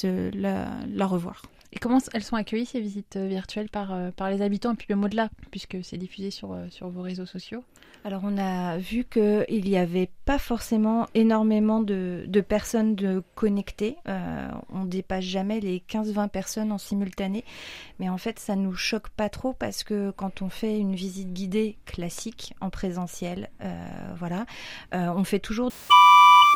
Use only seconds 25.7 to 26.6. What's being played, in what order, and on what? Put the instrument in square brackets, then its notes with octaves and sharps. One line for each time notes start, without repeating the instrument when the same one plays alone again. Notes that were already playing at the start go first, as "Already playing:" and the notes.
[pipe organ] B5 [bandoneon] D6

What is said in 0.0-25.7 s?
euh, la revoir. Et comment elles sont accueillies, ces visites euh, virtuelles, par, euh, par les habitants et puis même au-delà, puisque c'est diffusé sur, euh, sur vos réseaux sociaux Alors on a vu qu'il n'y avait pas forcément énormément de, de personnes de connectées. Euh, on dépasse jamais les 15-20 personnes en simultané. Mais en fait, ça nous choque pas trop parce que quand on fait une visite guidée classique en présentiel, voilà, on fait toujours